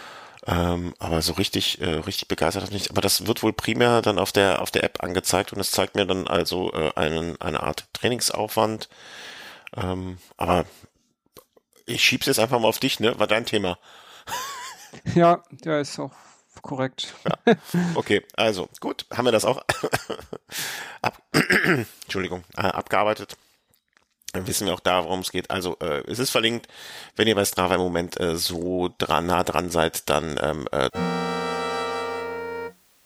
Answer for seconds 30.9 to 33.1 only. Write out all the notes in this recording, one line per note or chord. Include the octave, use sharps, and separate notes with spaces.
F2 F3 B3 A#4 C#5 D5 E5 G5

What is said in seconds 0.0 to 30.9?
ähm, aber so richtig, äh, richtig begeistert hat mich nicht. Aber das wird wohl primär dann auf der auf der App angezeigt und es zeigt mir dann also äh, einen, eine Art Trainingsaufwand. Ähm, aber ich schieb's jetzt einfach mal auf dich, ne? War dein Thema. Ja, ja, ist auch korrekt. Okay, also gut, haben wir das auch ab Entschuldigung, äh, abgearbeitet. Dann wissen wir auch da, worum es geht. Also äh, es ist verlinkt. Wenn ihr bei Strava im Moment äh, so dran, nah dran seid, dann, ähm, äh,